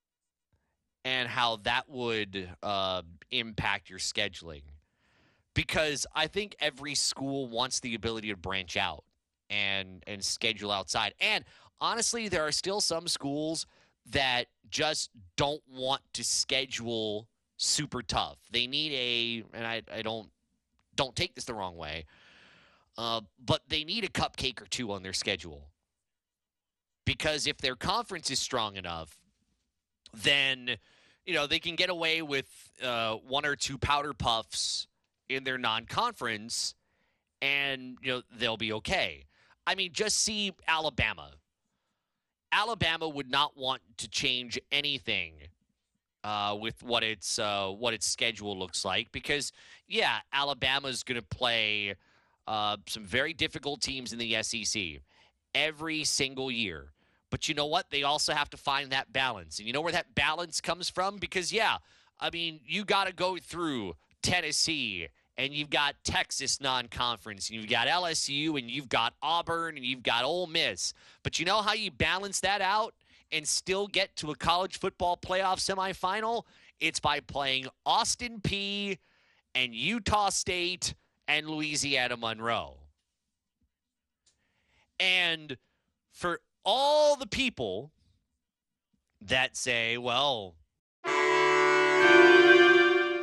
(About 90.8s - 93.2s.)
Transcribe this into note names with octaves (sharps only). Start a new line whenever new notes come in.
D3 E4 F#4
F4 D5 G6